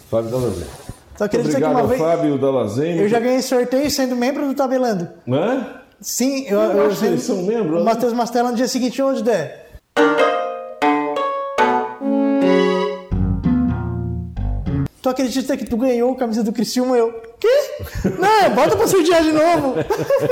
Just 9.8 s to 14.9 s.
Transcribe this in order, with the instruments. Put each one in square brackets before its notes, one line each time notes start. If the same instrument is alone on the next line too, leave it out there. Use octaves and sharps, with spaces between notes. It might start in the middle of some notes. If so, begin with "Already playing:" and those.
[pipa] D#3 D4 A#4
A#3 C5 D#5
D3
C#5
B2 A3 B3
[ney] A3 [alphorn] C#4
[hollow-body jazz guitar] F#3 [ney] G#4 [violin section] C#5 B5
[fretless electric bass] G#1 F#2
D2 F3 B3
E2 A#2 F3
G1
E1 F2 C#3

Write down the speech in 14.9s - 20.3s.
Tu acredita que tu ganhou a camisa do Criciúma? Eu, quê? Não, bota pra sortear de novo.